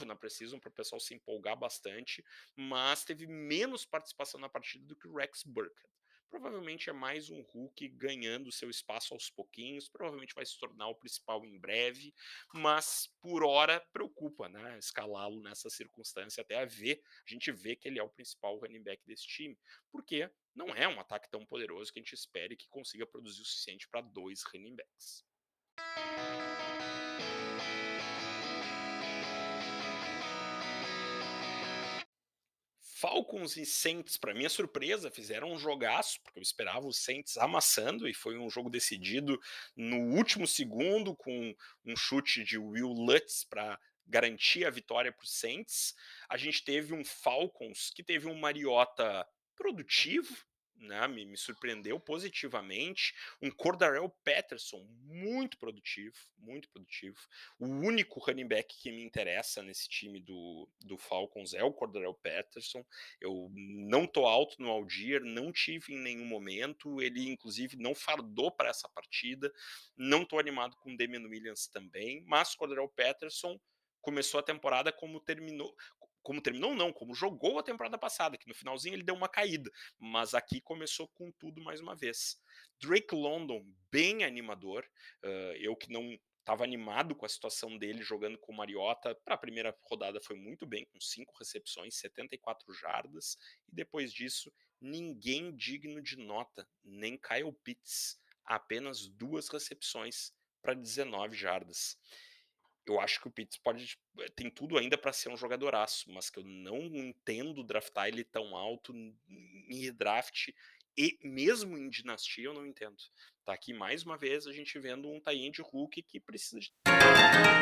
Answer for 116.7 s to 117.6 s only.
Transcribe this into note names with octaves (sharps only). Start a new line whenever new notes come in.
F4 A#4 C#5
E4 G#4 C5 F5
F5 A5 A#5
G#3 D#4
A#4